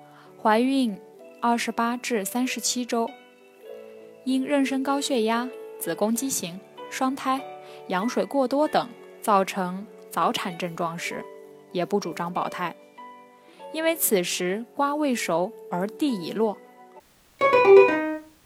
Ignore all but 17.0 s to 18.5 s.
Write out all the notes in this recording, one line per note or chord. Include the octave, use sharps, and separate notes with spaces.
C#5
B4
G4
B4
D#4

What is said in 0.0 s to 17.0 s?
怀孕二十八至三十七周，因妊娠高血压、子宫畸形、双胎、羊水过多等造成早产症状时，也不主张保胎，因为此时瓜未熟而蒂已落。